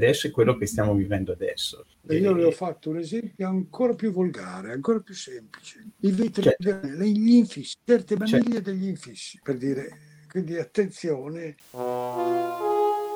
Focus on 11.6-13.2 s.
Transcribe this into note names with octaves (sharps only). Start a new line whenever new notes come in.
B2
F4
G#4